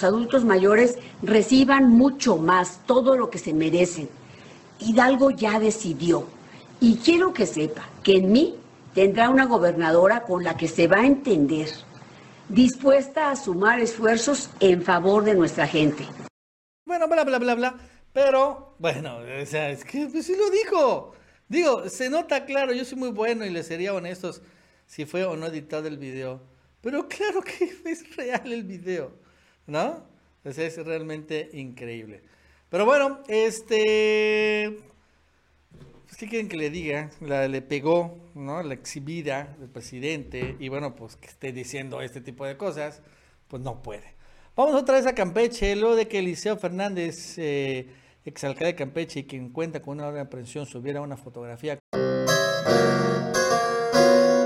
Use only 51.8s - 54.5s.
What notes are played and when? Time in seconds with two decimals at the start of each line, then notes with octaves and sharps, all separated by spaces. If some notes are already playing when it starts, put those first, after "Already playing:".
51.93 C2
52.27 C#5 D#5 E5 C6
52.66 C#2 F#2 F#3 A#3
53.34 F#4 G#4 C5
53.50 A#3
53.93 B3 C#4 F4 F#4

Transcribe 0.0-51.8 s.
adultos mayores reciban mucho más, todo lo que se merecen. Hidalgo ya decidió y quiero que sepa que en mí tendrá una gobernadora con la que se va a entender, dispuesta a sumar esfuerzos en favor de nuestra gente. Bueno, bla, bla, bla, bla. Pero, bueno, o sea, es que pues, sí lo dijo. Digo, se nota claro, yo soy muy bueno y le sería honestos si fue o no editado el video. Pero claro que es real el video, ¿no? O es realmente increíble. Pero bueno, este... Pues, ¿Qué quieren que le diga? La, le pegó, ¿no? La exhibida del presidente y bueno, pues que esté diciendo este tipo de cosas, pues no puede. Vamos otra vez a Campeche, luego de que Eliseo Fernández, eh, exalcalde de Campeche y quien cuenta con una orden de aprehensión, subiera una fotografía